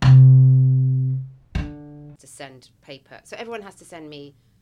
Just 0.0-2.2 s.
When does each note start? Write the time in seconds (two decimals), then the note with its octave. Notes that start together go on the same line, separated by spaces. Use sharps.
0.02 C3
1.55 D3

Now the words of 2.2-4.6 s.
to send paper. So everyone has to send me